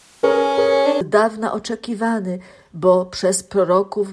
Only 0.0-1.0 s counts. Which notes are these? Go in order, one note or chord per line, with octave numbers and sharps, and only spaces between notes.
C#4 G#4 A#4
G#4 A#4
D4